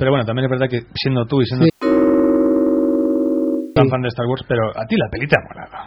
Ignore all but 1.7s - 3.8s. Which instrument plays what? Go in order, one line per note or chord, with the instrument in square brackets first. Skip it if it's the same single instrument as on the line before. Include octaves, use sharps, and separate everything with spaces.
[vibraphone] C4 D#4 E4 F#4 A#4 C#5